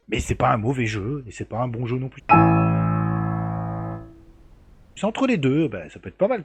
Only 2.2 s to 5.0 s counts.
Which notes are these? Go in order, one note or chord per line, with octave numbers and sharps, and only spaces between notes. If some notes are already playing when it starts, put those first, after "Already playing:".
A1 A2 G#5 E6 D#7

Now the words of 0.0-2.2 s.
Mais c'est pas un mauvais jeu, et c'est pas un bon jeu non plus.